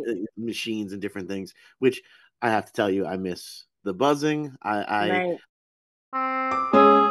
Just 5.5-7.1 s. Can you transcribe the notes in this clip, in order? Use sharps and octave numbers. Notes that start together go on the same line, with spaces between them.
C4
D6
G#3 C#4 G#4 E6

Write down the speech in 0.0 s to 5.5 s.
Uh, machines and different things which i have to tell you i miss the buzzing i i, right.